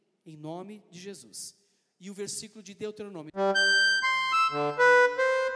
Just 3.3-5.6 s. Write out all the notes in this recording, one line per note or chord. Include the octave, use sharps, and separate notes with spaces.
G3
G6
C6
E6
D3
B4
C5